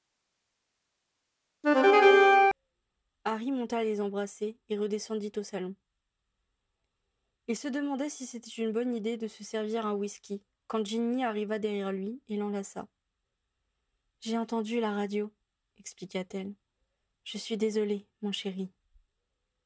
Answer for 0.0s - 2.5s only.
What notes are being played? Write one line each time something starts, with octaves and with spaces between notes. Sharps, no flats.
D4
C4
G4
G#4
G4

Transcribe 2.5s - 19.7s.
Harry monta à les embrasser et redescendit au salon. Il se demandait si c'était une bonne idée de se servir un whisky quand Ginny arriva derrière lui et l'enlaça. J'ai entendu la radio, expliqua-t-elle. Je suis désolée, mon chéri.